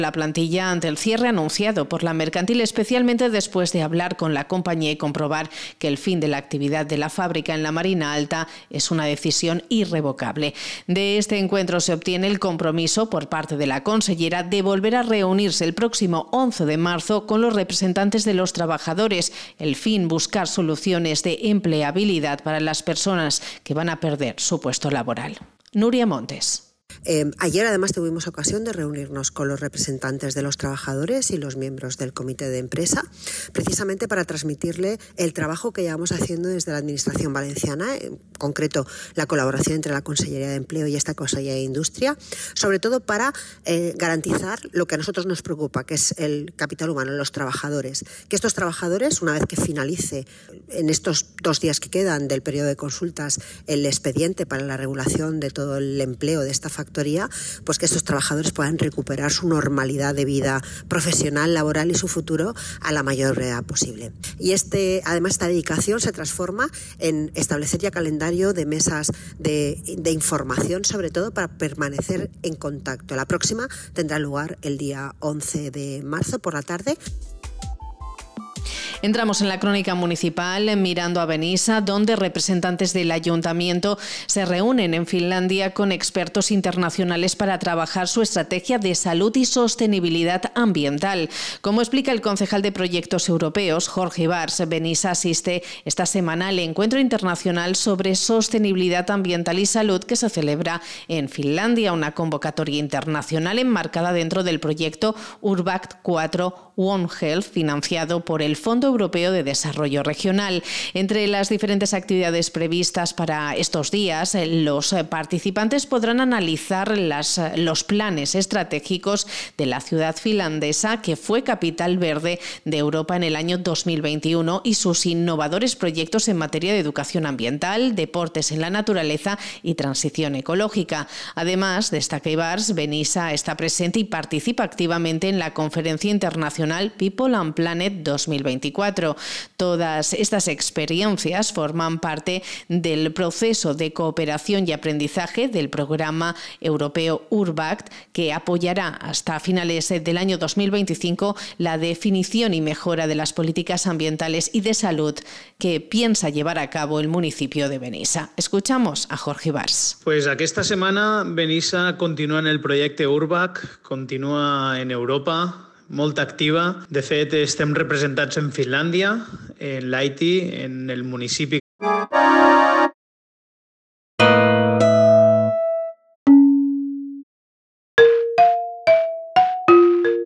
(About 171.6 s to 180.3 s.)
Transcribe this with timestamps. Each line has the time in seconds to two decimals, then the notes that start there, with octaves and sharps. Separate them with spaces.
171.82 G3 A3 G#4 D6
172.13 C#4 D#4 F4 C#5 D5 A#5
174.20 A2 A#3 B4 D#5
174.80 E5
176.27 C#4
177.98 A#4
178.38 F5
178.87 E5
179.36 F#5
179.68 F4
180.05 A#4